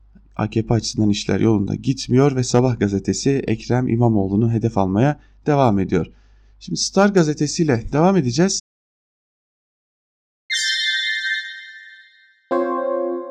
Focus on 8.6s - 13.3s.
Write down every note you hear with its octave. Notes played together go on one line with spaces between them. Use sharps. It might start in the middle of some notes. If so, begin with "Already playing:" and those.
G6 A6 A#6 C7
C4 F4 C5 C#5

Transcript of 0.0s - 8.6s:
AKP açısından işler yolunda gitmiyor ve Sabah gazetesi Ekrem İmamoğlu'nu hedef almaya devam ediyor. Şimdi Star gazetesiyle devam edeceğiz.